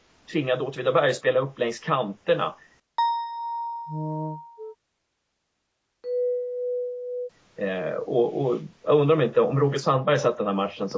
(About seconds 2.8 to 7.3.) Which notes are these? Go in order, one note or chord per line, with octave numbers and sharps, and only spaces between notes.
A#5
D#3
A4
B4